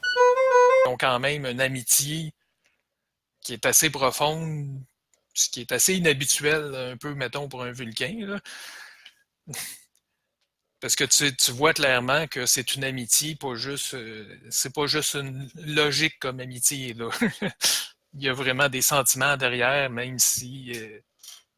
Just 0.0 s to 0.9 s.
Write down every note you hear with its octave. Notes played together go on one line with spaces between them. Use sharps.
F#6
B4
C5
B4
C5